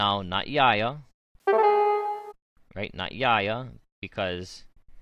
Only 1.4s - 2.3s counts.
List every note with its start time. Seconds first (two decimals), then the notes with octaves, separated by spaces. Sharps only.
1.47 G4
1.53 A3
1.58 A4
1.63 G#4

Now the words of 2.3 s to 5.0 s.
right? Not Yaya, because